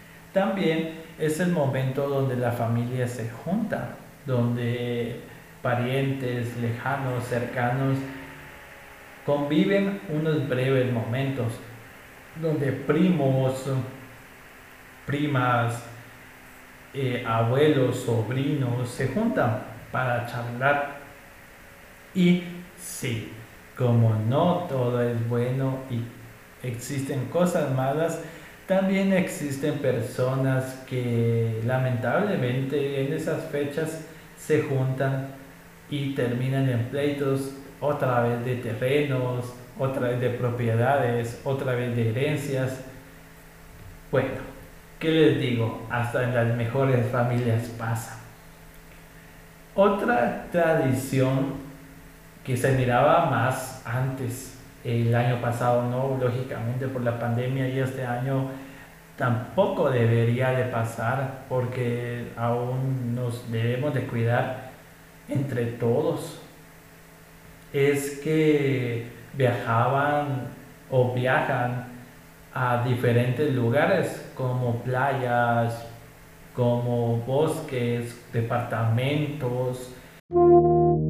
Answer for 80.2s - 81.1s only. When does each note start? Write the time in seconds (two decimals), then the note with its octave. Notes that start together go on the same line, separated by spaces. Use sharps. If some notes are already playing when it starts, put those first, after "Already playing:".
80.33 D#2 D#3 F4
80.62 F4